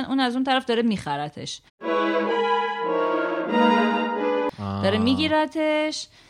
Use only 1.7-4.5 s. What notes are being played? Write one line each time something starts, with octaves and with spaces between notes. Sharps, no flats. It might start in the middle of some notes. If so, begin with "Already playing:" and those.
G#3 E4 B4 C#5
A#4 G#5 B5
F3 D#4 E4 A#4 C#5
G#3 A#3 D#4 B4 F5 A#5
D4 G#4 B4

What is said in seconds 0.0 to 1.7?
اون از اون طرف داره میخرتش.